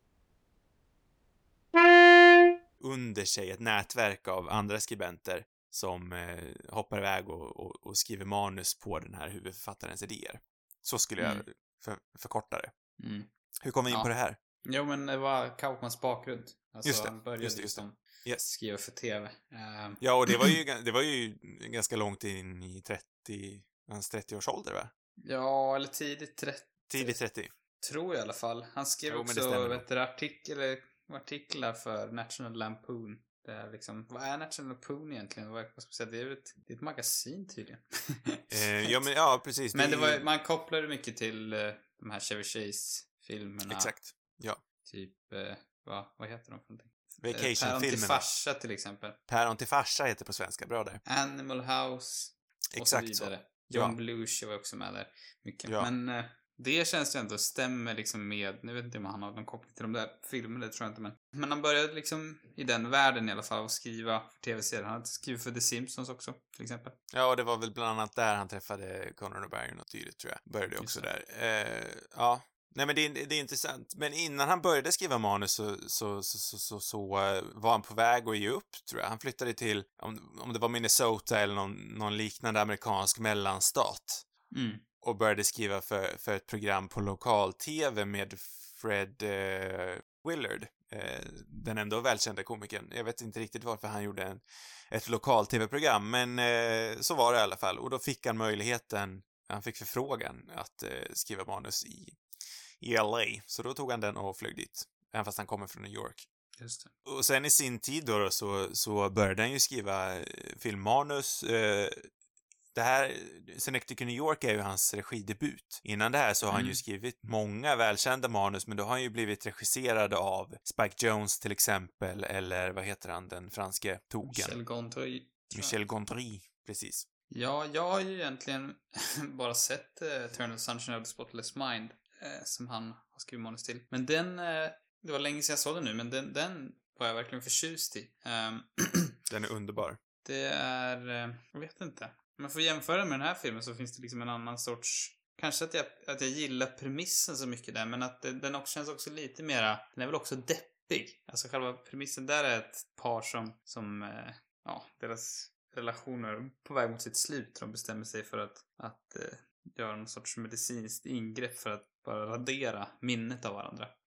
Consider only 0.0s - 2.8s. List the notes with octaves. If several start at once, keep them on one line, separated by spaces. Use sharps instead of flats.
F4